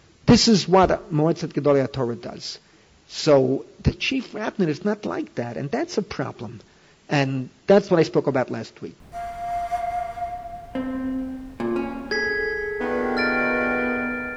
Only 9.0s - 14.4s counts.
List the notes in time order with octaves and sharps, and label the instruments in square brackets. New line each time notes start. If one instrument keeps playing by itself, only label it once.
[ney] F5
[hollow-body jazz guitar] C4
A#2
C#4
[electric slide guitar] G#4 A4 [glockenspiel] G#6 B6
[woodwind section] G2 A#2 D#3 [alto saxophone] B3
[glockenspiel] F6 A6 D7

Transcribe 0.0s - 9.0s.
This is what Moetzet Gedolei Torah does. So the chief rabbin is not like that, and that's a problem. And that's what I spoke about last week.